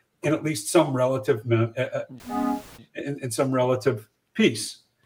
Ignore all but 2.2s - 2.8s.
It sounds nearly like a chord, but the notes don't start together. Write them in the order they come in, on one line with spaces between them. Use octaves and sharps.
B3 G#3 C#4